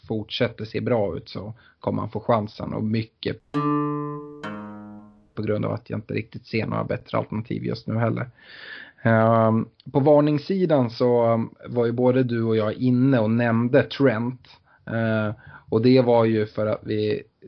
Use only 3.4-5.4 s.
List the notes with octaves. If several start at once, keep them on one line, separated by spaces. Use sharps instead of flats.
D3
G#2